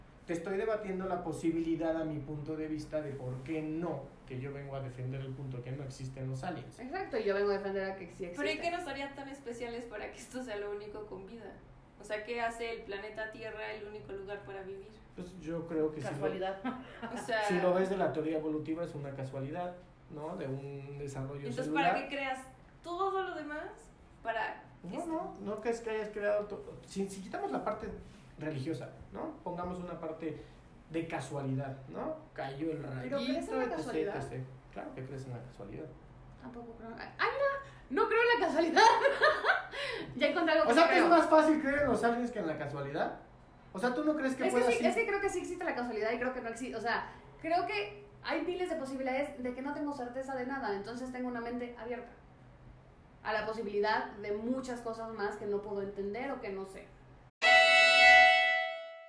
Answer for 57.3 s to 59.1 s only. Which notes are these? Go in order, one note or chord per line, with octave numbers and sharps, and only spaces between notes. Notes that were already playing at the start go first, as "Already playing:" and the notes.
E5 F#5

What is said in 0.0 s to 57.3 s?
te estoy debatiendo la posibilidad a mi punto de vista de por qué no, que yo vengo a defender el punto que no existen los aliens. Exacto, y yo vengo a defender a que sí existe. Pero ¿y qué nos haría tan especiales para que esto sea lo único con vida? O sea, ¿qué hace el planeta Tierra el único lugar para vivir? Pues yo creo que si lo, Casualidad. O sea, si lo ves de la teoría evolutiva es una casualidad, ¿no? De un desarrollo entonces celular. ¿para qué creas todo lo demás? Para No, no, no que es que hayas creado... to- Si, si quitamos la parte religiosa, ¿no? Pongamos una parte de casualidad, ¿no? Cayó el rayo. ¿Pero crees en la casualidad? Claro que crees en la casualidad. Tampoco creo. ¡Ay, mira! No creo en la casualidad. encontré algo que O sea, que es creo. más fácil creer en los aliens que en la casualidad. O sea, ¿tú no crees que Es que, pueda sí, ser- es que creo que sí existe la casualidad y creo que no existe. O sea, creo que hay miles de posibilidades de que no tengo certeza de nada. Entonces tengo una mente abierta a la posibilidad de muchas cosas más que no puedo entender o que no sé.